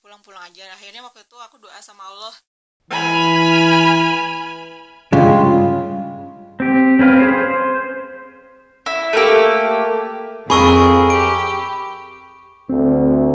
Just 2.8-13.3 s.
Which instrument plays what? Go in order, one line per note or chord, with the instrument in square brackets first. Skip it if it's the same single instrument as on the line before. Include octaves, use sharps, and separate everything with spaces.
[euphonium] E3 [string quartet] G#5 B5 F6
[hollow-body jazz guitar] G2 C#3 G#3 [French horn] F4
[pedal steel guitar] C4 G4
C4 C#4 B4 F5
G#4 C5
C5
[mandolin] E4
A3 A#3 G4
[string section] F2 [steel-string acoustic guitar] G#4 A#4 [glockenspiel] B5 C#6 E6
[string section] G4 [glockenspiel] D7
[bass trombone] D2 [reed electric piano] C4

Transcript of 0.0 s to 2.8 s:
pulang pulang aja. Akhirnya waktu itu aku doa sama Allah